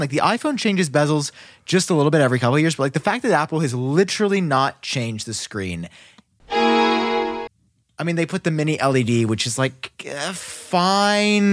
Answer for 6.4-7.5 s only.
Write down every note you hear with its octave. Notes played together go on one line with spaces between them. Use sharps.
A#3 E4 F#4 G#4 A#4